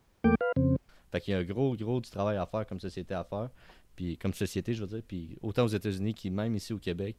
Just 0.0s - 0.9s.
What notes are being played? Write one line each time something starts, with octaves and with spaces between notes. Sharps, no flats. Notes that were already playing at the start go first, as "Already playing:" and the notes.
E2 A3 A#3 G5 D6
B4 F5
F2 C#3 C4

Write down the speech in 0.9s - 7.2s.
Fait qu'il y a un gros, gros du travail à faire comme société à faire. Puis comme société, je veux dire, puis autant aux États-Unis qui même ici au Québec,